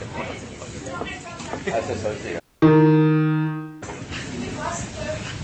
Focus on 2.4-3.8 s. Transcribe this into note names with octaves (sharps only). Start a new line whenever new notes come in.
D#3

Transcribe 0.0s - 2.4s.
Also sollte ja.